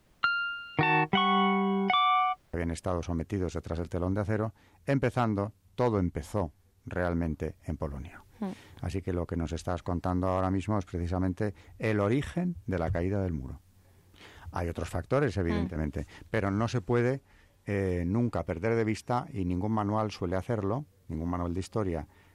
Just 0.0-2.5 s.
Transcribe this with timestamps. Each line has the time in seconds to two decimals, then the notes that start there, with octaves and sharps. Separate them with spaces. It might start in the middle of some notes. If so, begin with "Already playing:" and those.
0.24 F6
0.79 D#3 F#4 A5
1.13 G3 F#5 C#6
1.90 F#5 D6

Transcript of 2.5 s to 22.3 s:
habían estado sometidos detrás del telón de acero, empezando, todo empezó realmente en Polonia. Mm. Así que lo que nos estás contando ahora mismo es precisamente el origen de la caída del muro. Hay otros factores, mm. evidentemente, pero no se puede eh, nunca perder de vista, y ningún manual suele hacerlo, ningún manual de historia